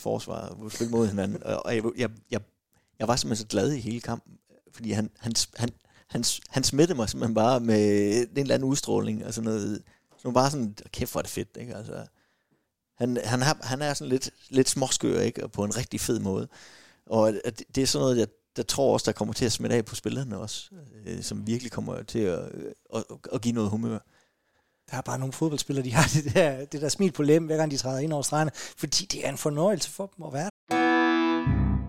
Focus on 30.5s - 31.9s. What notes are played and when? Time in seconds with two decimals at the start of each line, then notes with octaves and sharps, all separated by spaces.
30.71 E3 B3
31.46 C2 G2 C#3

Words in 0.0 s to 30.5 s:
forsvar, hvor vi spillede mod hinanden, og, jeg, jeg, jeg, jeg var simpelthen så glad i hele kampen, fordi han, han, han, han, han smittede mig simpelthen bare med en eller anden udstråling, og sådan noget, så bare sådan, kæft hvor er det fedt, ikke? Altså, han, han, har, han er sådan lidt, lidt småskør, ikke? Og på en rigtig fed måde. Og det, det er sådan noget, jeg, der tror også, der kommer til at smitte af på spillerne også, øh, som virkelig kommer til at, øh, at, at give noget humør. Der er bare nogle fodboldspillere, de har det der, det der smil på lem, hver gang de træder ind over stregerne, fordi det er en fornøjelse for dem at være